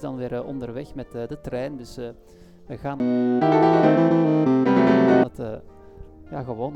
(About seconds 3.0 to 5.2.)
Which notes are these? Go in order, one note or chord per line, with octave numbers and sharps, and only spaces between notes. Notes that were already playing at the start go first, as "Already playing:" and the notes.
Already playing: B2 D#4 F#4
D#3 E4 G4
F#4 A4
E3 E4 G4
D#4 F#4
D#3 A3 C4
E3
E3
D#3
C3
C3 G3 B3
F#3 A3
F#3 A3
D#4 F#4